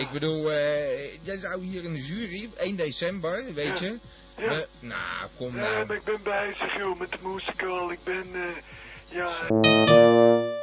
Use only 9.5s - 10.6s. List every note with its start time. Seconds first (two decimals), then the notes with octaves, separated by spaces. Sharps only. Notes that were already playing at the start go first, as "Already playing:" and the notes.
Already playing: A2
9.64 D#5
9.87 A#2 D5